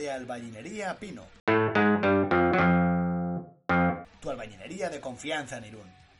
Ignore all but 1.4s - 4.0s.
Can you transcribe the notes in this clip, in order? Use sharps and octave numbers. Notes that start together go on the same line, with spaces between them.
A2 A3
G#2 G#3
G2 G3
F2 F3
F#3
F2 F3
F2 F3